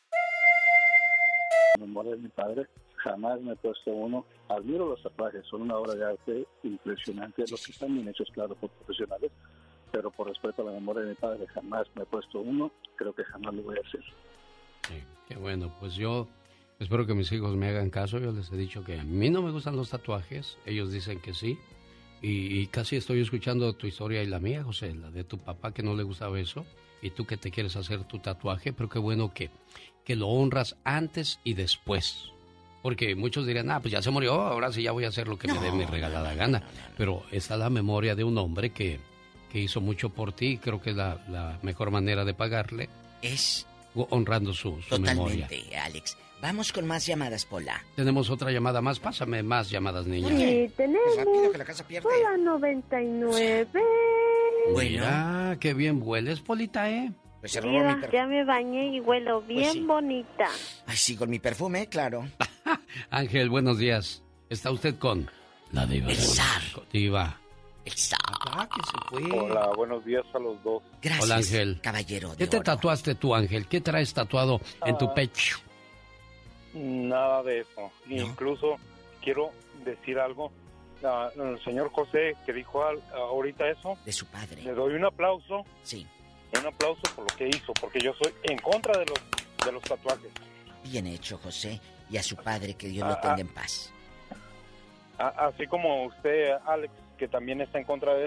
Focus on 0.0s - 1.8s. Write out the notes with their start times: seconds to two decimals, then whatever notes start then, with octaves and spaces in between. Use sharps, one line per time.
0.12 E5
0.16 F5
1.51 E5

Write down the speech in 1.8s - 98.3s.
memoria de mi padre, jamás me he puesto uno. Admiro los tatuajes, son una obra de arte impresionante, los que están bien hechos, claro, por profesionales, pero por respeto a la memoria de mi padre, jamás me he puesto uno, creo que jamás lo voy a hacer. Qué bueno, pues yo espero que mis hijos me hagan caso. Yo les he dicho que a mí no me gustan los tatuajes. Ellos dicen que sí. Y, y casi estoy escuchando tu historia y la mía, José, la de tu papá que no le gustaba eso y tú que te quieres hacer tu tatuaje, pero qué bueno que, que lo honras antes y después. Porque muchos dirían, ah, pues ya se murió, ahora sí ya voy a hacer lo que me dé mi regalada gana. Pero está la memoria de un hombre que, que hizo mucho por ti creo que la, la mejor manera de pagarle es honrando su, su memoria. Totalmente, Alex. Vamos con más llamadas, Pola. Tenemos otra llamada más. Pásame más llamadas, niña. Sí, tenemos. rápido, que la casa pierde. Hola, 99. Mira, qué bien hueles, Polita, ¿eh? Pues se robó mi Mira, perfume. ya me bañé y huelo bien sí. bonita. Ay, sí, con mi perfume, claro. Ángel, buenos días. ¿Está usted con la diva? El de zar. Diva. Ah, que se fue. Hola, buenos días a los dos. Gracias, Hola, Ángel. caballero de ¿Qué te oro. tatuaste tú, Ángel? ¿Qué traes tatuado en tu Ah. pecho? Nada de eso. Incluso quiero decir algo. Ah, el señor José que dijo al- ahorita eso, De su padre. le doy un aplauso. Sí. Un aplauso por lo que hizo, porque yo soy en contra de los de los tatuajes. Bien hecho, José. Y a su padre, que Dios Ah, lo tenga ah. en paz. Así como usted, Alex, que también está en contra de